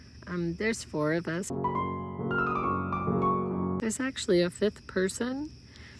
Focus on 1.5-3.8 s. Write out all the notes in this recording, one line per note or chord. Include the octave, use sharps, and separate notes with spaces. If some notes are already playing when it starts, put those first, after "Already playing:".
Already playing: F#2 C#3 F#3 A#3
B5
F#2 C6
C#3 F#3 A#3
F6
E6
D#6
D6
F#2 C#6
D6
C#3 F#3 A#3
C#6
F#2